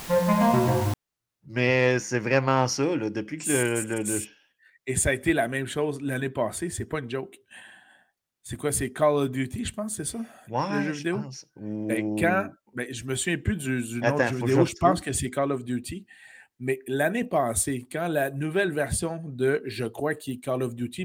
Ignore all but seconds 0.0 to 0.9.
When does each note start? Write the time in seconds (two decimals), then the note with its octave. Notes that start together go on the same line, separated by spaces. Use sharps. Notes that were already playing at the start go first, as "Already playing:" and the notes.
0.10 F3
0.28 G#3
0.41 A#3
0.54 B2
0.66 G#2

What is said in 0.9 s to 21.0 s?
Mais c'est vraiment ça, là, depuis que le, Et ça a été la même chose l'année passée. C'est pas une joke. C'est quoi? C'est Call of Duty, je pense, c'est ça? Ouais, le jeu je vidéo? pense. Ben, quand, ben, je me souviens plus du, du nom du jeu je vidéo. Je pense que c'est Call of Duty. Mais l'année passée, quand la nouvelle version de, je crois, qui est Call of Duty,